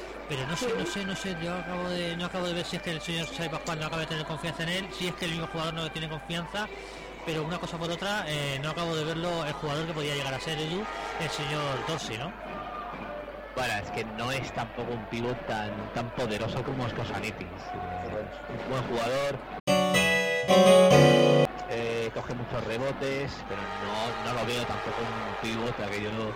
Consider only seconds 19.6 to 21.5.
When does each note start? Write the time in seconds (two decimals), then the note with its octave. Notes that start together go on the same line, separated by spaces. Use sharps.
19.68 F#3 D4
19.94 G#4 B4 E5
20.48 F#3 G3 C4
20.66 F#3 G#3 G#4
20.90 D3 E3 F3 B3 C#4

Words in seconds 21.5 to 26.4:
eh, coge muchos rebotes, pero no, no lo veo tampoco un pivot aquello